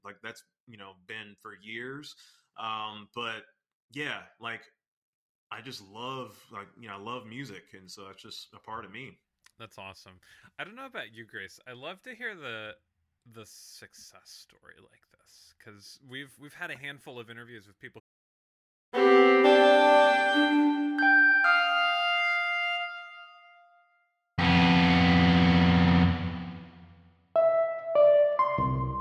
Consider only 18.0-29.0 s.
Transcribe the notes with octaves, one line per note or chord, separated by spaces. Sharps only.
B3 C4 G4
D4 G5
D4
G5 G6
F5 D#6 F6
F2 B3
E5
D5
C6
C2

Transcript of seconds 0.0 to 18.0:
like that's you know been for years. Um, but yeah, like I just love like you know I love music, and so it's just a part of me. That's awesome. I don't know about you, Grace. I love to hear the the success story like this because we've we've had a handful of interviews with people